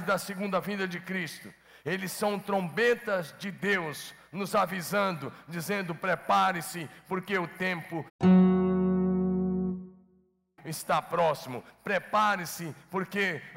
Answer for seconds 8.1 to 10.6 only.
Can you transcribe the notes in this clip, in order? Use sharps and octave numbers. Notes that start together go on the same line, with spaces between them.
D#2 F#3